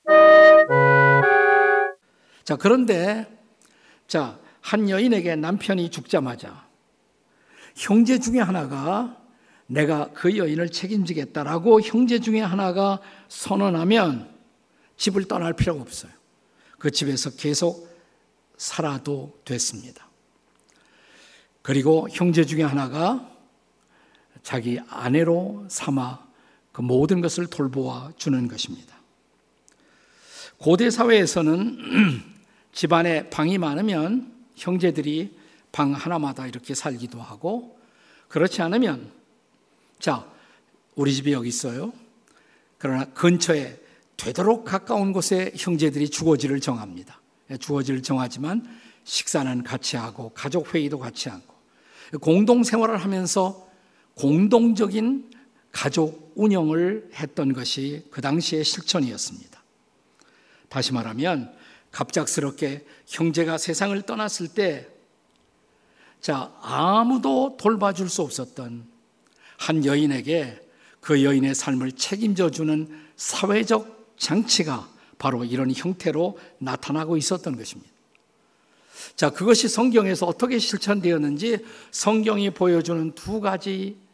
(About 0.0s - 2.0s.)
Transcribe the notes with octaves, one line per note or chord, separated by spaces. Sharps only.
G3 E4 D#5
C#3 B4
G4 G#4 C#5 F#5 G5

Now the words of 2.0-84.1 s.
자, 그런데 자, 한 여인에게 남편이 죽자마자 형제 중에 하나가 내가 그 여인을 책임지겠다라고 형제 중에 하나가 선언하면 집을 떠날 필요가 없어요. 그 집에서 계속 살아도 됐습니다. 그리고 형제 중에 하나가 자기 아내로 삼아 그 모든 것을 돌보아 주는 것입니다. 고대 사회에서는 집안에 방이 많으면 형제들이 방 하나마다 이렇게 살기도 하고 그렇지 않으면 자, 우리 집이 여기 있어요. 그러나 근처에 되도록 가까운 곳에 형제들이 주거지를 정합니다. 예, 주거지를 정하지만 식사는 같이 하고 가족 회의도 같이 하고 공동 생활을 하면서 공동적인 가족 운영을 했던 것이 그 당시의 실천이었습니다. 다시 말하면 갑작스럽게 형제가 세상을 떠났을 때, 자, 아무도 돌봐줄 수 없었던 한 여인에게 그 여인의 삶을 책임져 주는 사회적 장치가 바로 이런 형태로 나타나고 있었던 것입니다. 자, 그것이 성경에서 어떻게 실천되었는지 성경이 보여주는 두 가지